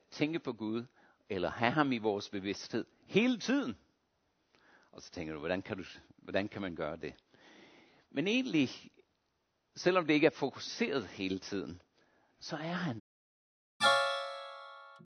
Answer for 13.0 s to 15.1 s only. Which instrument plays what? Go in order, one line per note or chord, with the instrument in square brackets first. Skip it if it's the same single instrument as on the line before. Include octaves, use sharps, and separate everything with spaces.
[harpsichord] C#5 E5 F5 G#5 A5 D6